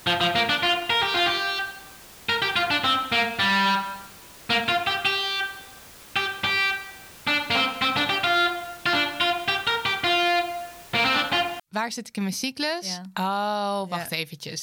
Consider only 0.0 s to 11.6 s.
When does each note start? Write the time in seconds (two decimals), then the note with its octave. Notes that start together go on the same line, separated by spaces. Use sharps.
0.07 F3
0.21 F3
0.36 A#3
0.49 D4
0.63 F4
0.90 A#4
1.03 G4
1.14 F4
1.26 G4
2.29 A#4
2.42 G4
2.56 F4
2.71 D4
2.84 C4
3.12 A#3
3.39 G3
4.50 A#3
4.69 F4
4.87 G4
5.05 G4
6.16 G4
6.44 G4
7.27 D4
7.51 A#3
7.55 C4
7.82 C4
7.97 D4
8.10 G4
8.24 F4
8.86 F4
8.93 D4
9.21 F4
9.48 G4
9.67 A#4
9.86 G4
10.04 F4
10.95 A#3
11.05 C4
11.14 D4
11.33 F4